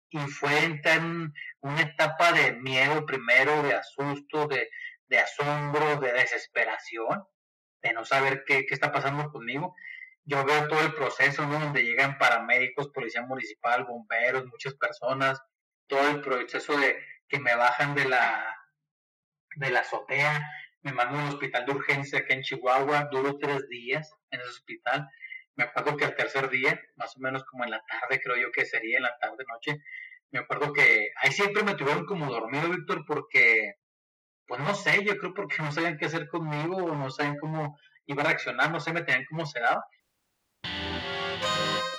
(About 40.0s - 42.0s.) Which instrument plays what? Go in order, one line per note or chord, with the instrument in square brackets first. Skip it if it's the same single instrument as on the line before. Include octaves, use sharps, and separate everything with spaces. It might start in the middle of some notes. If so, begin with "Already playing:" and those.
[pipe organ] E2 G3 D4 [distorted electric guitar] F3 B3
[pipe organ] G4 C#5 F5
[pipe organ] D#3 G3 [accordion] C5 C6 [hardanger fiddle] D#5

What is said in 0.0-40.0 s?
y fue en una etapa de miedo primero, de asusto, de, asombro, de desesperación, de no saber qué, está pasando conmigo. Yo veo todo el proceso, ¿no? Donde llegan paramédicos, policía municipal, bomberos, muchas personas, todo el proceso de que me bajan de la, de la azotea, me mandó a un hospital de urgencia acá en Chihuahua, duró tres días en ese hospital. Me acuerdo que al tercer día, más o menos como en la tarde, creo yo que sería en la tarde, noche, me acuerdo que ahí siempre me tuvieron como dormido, Víctor, porque, pues no sé, yo creo porque no sabían qué hacer conmigo, o no sabían cómo iba a reaccionar, no sé, me tenían como sedado.